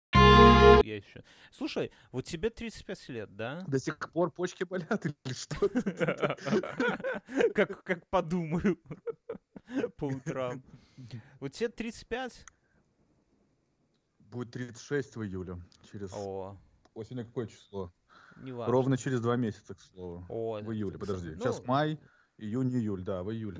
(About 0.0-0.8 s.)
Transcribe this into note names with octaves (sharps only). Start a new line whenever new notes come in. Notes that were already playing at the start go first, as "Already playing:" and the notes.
C2 A#3 F4 G#4